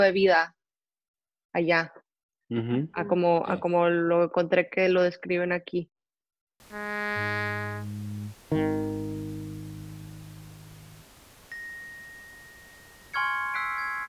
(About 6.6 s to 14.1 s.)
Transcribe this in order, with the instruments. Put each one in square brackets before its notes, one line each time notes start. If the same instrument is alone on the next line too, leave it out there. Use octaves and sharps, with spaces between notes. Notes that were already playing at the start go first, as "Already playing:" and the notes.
[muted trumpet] G#3
[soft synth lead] G#2
[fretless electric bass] G#1 D#3
[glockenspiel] A#6
G#5 C6 C#6 F6 G#6 C#7
E6 F#6 B6 C7 D7
G#6